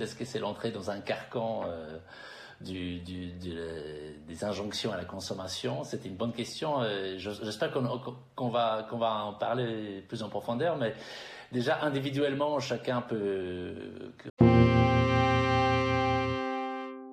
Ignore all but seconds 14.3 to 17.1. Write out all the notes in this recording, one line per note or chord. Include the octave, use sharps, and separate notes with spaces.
E2 A#2 C4 G4